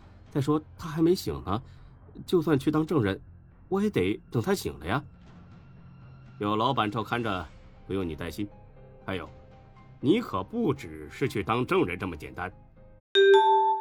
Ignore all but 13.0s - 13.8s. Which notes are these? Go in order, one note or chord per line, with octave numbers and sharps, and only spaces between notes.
G4
A5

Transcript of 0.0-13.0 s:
再说他还没醒呢，就算去当证人，我也得等他醒了呀。有老板照看着，不用你担心。还有，你可不只是去当证人这么简单，